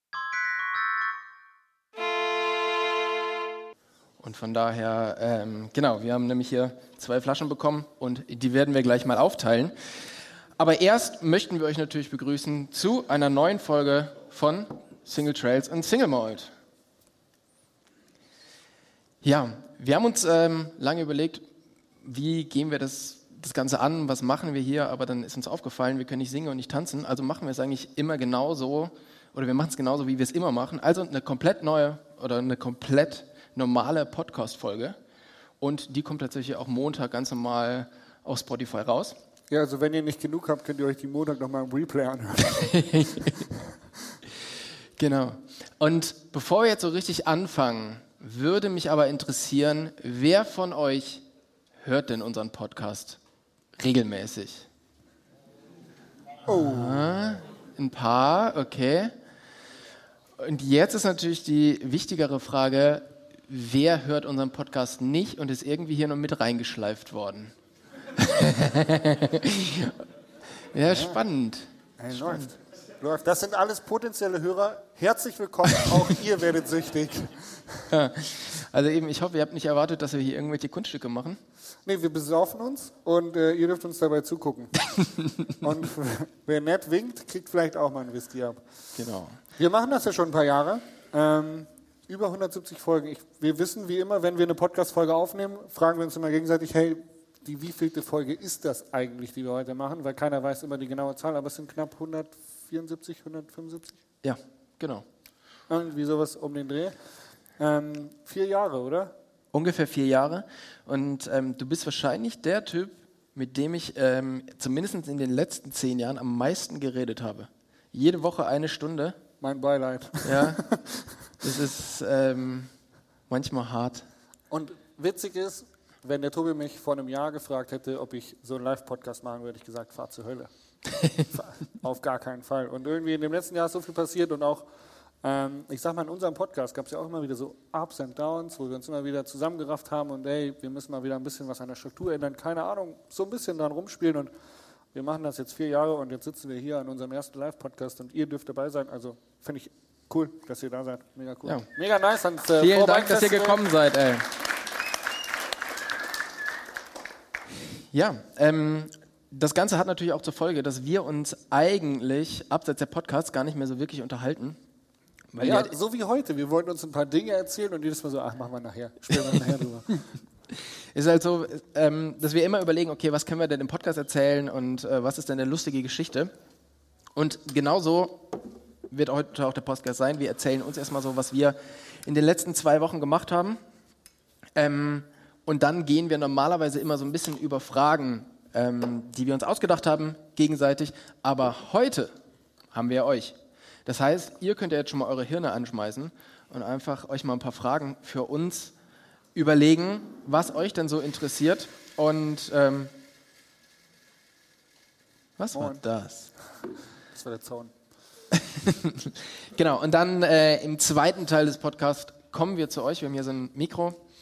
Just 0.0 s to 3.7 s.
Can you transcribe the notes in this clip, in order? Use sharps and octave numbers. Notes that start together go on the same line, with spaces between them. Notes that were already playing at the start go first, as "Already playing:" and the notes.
C6 D6 E6 G#6
F#6 B6 C#7 D7
A#6
C#6
D#6 E6 G6 A6 C#7
C#6 A6
A3 F4